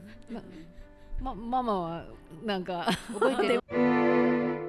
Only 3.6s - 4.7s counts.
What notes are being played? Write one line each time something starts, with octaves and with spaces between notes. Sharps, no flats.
D#3 B3 F4 A4 B4 D5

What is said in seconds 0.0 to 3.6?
ままママはなんか覚えてる。